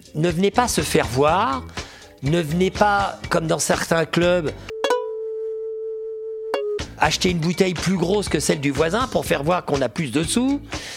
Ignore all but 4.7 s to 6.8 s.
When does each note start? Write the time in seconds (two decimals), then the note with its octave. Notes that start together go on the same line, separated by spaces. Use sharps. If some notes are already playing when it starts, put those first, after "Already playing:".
Already playing: A4
4.84 C#5
4.90 B4
6.54 G#4 C#5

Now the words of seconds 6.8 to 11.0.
acheter une bouteille plus grosse que celle du voisin pour faire voir qu'on a plus de sous.